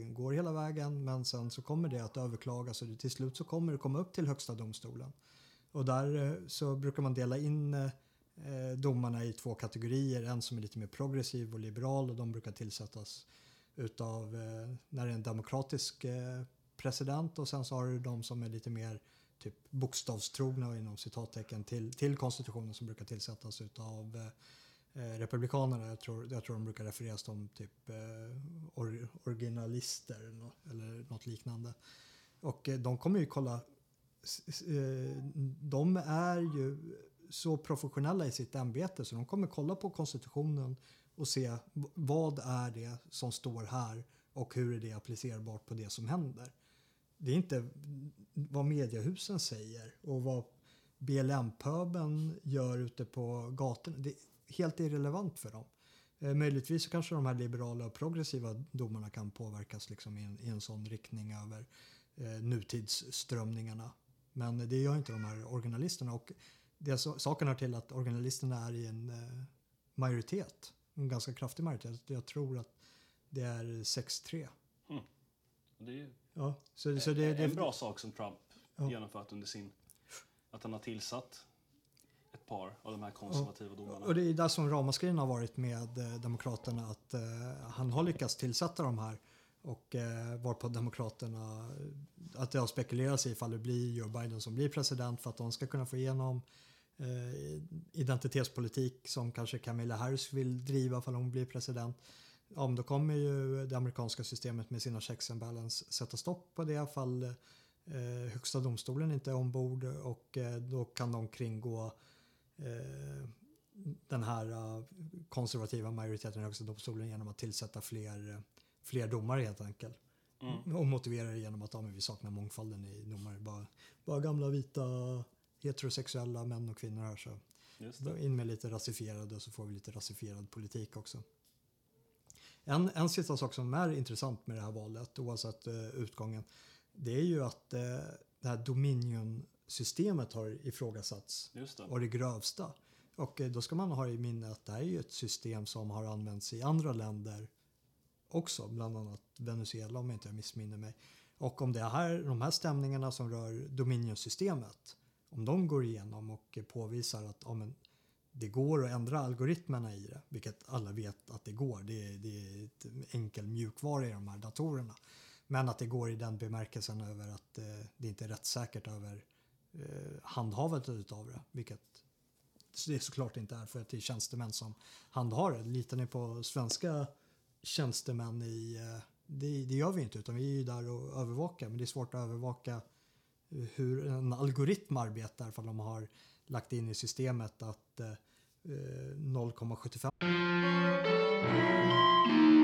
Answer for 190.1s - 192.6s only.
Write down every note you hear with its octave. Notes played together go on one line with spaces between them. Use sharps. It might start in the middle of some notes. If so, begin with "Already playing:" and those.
F3
C#4
G3 A4
B1 F3 E4
C6
A#3 D#4